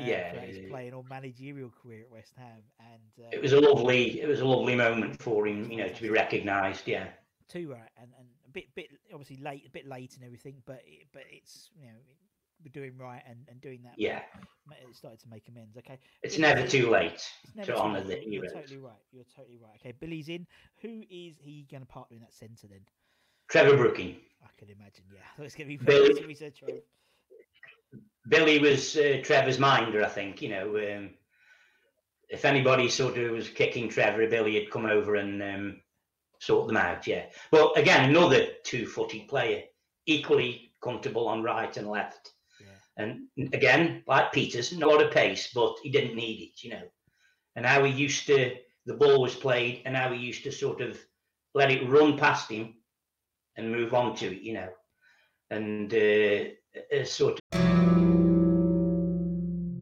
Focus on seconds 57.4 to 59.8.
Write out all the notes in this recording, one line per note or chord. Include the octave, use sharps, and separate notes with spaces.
C2 G2 F3 F#3 E4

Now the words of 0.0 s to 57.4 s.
yeah, his playing or managerial career at West Ham, and uh, it was a lovely, it was a lovely moment for him, you know, to be recognised. Yeah, too right, and and a bit bit obviously late, a bit late and everything, but it, but it's you know we're doing right and, and doing that. Yeah, it started to make amends. Okay, it's never too late never to honour the You're totally right. You're totally right. Okay, Billy's in. Who is he going to partner in that centre then? Trevor Brooking. I can imagine. Yeah, it's going to be Billy. Trevor. Billy was uh, Trevor's minder, I think. You know, um, if anybody sort of was kicking Trevor, Billy had come over and um, sort them out. Yeah. Well, again, another two-footed player, equally comfortable on right and left. Yeah. And again, like Peters, not a lot of pace, but he didn't need it, you know. And how he used to, the ball was played, and how he used to sort of let it run past him and move on to it, you know. And uh, a sort